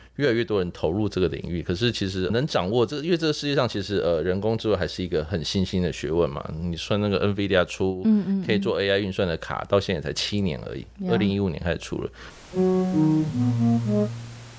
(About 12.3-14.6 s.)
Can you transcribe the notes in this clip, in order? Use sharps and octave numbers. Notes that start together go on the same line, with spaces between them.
F#3 F#4
D#3 D#4
A#2 B3
A#3
G#3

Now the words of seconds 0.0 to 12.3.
越来越多人投入这个领域，可是其实能掌握这，因为这个世界上其实呃人工智慧还是一个很新兴的学问嘛。你算那个 NVIDIA 出 可以做 AI 运算的卡，到现在才七年而已，二零一五年开始出了。